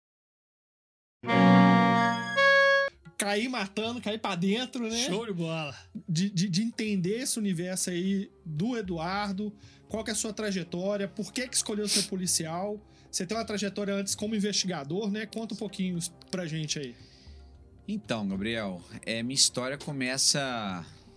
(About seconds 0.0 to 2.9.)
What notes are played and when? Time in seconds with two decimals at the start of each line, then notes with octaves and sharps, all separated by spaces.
1.27 B2 F#3 A#3 C#4
1.95 G#6
2.37 C#5